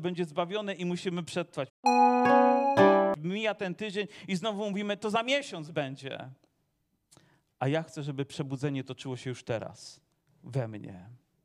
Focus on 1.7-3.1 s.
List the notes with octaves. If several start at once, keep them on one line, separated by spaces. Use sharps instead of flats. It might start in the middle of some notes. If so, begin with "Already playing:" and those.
B3 G#5
C#4 C#5
G3 D4 E4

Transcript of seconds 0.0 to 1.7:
będzie zbawione i musimy przetrwać.